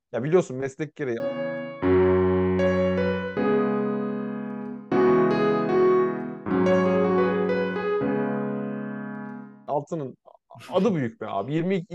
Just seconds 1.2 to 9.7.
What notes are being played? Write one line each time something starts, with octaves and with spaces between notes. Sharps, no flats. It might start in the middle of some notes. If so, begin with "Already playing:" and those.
Already playing: C#3 E3 B3 C#5
F#2 F#3 C#4
C#5
B4
C#3 G#3 B3 G#4
C#3 E3 G#3 B3 F#4
G#4
F#4
G#2 F#3 C#4
C#5
G#4
F#4
B4
G#4
B4
G#4
C#3 G#3 B3 B4